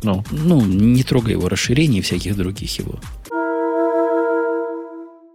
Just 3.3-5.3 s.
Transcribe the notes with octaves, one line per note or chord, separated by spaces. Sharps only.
E4 A#4